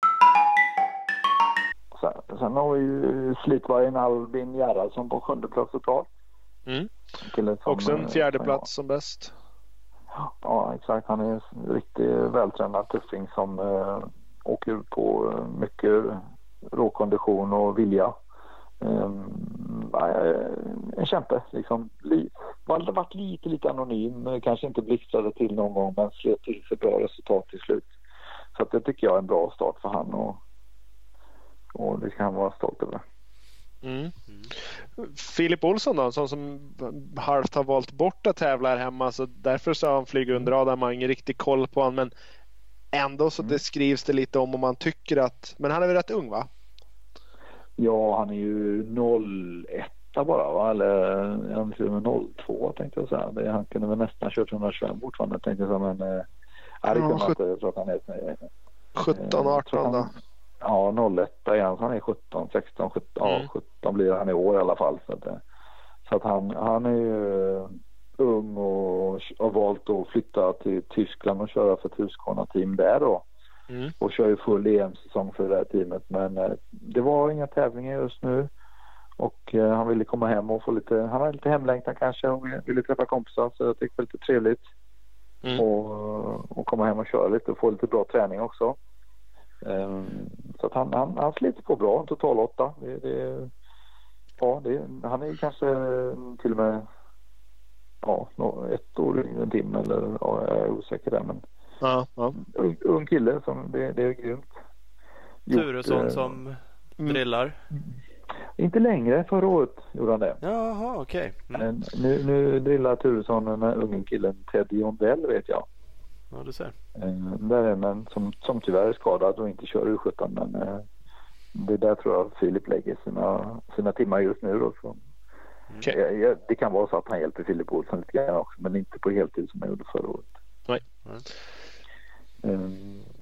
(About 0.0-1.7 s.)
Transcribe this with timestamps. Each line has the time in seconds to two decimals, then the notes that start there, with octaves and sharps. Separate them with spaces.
0.03 E6
0.21 B5
0.35 G#5
0.57 B6
0.78 G5
1.09 A6
1.24 C#6
1.40 A#5
1.57 A#6